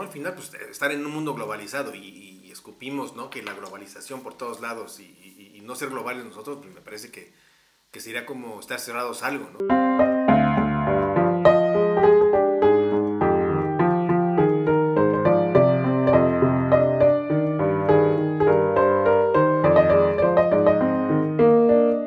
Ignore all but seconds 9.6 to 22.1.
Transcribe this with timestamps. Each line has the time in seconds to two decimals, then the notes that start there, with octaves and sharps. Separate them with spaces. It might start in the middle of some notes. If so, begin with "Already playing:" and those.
Already playing: G3
9.70 C4 F5
9.99 C4 D#5
10.28 D2 F5
10.57 D2
10.87 G2
11.16 F3
11.45 F3 D#5
11.74 G#3
11.97 G4
12.03 G#3 G#4
12.21 G#4
12.33 D4 G4
12.62 G#2 G#4
12.92 G#2
13.21 F2 G4
13.50 D#3
13.79 F3
14.09 F3
14.37 D#3 G#4
14.67 D#3 A#4
14.96 G#2 C5
15.13 C5
15.25 F3 D5
15.55 C3 D5
15.84 C4
16.07 D5
16.13 F2 D#5
16.42 C3
16.72 D4 D#5
17.00 D4 D5
17.30 D#3
17.59 G2
17.88 D#3 G#4
18.17 D#3
18.40 G#4
18.47 G2 A#4
18.76 G2 C5
19.05 G3 A#4
19.34 D#3 C5
19.64 F2 D5
19.76 D#5
19.90 G#3 D5
20.18 D5
20.22 F3 C5
20.37 D#5
20.51 G#2 D5
20.66 D#5
20.81 C4
21.10 D#3
21.39 A#3
21.69 D4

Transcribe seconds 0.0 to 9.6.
Al final, pues estar en un mundo globalizado y, escupimos, ¿no? Que la globalización por todos lados y, no ser globales nosotros, pues me parece que, que sería como estar cerrados a algo, ¿no?